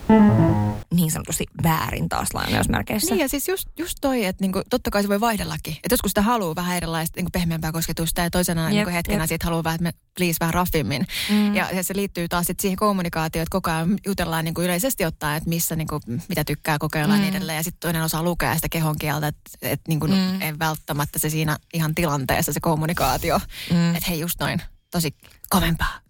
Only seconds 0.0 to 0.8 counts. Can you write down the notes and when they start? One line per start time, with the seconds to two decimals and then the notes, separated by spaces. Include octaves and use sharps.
0.09 A3
0.19 G#3
0.29 A2
0.38 E3
0.48 G#2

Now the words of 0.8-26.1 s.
niin sanotusti väärin taas lainausmerkeissä. Niin ja siis just, just toi, että niinku, totta kai se voi vaihdellakin. Että joskus sitä haluaa vähän erilaista niinku pehmeämpää kosketusta ja toisena Jep, niinku hetkenä jep. siitä haluaa vähän, että me please vähän raffimmin. Mm. Ja, ja se liittyy taas sit siihen kommunikaatioon, että koko ajan jutellaan niinku yleisesti ottaen, että missä niinku, mitä tykkää kokeilla mm. Mm. ja niin edelleen. Ja sitten toinen osaa lukea sitä kehon kieltä, että et, niinku, Mm. mm. ei välttämättä se siinä ihan tilanteessa se kommunikaatio. Mm. Mm. Että hei just noin, tosi kovempaa.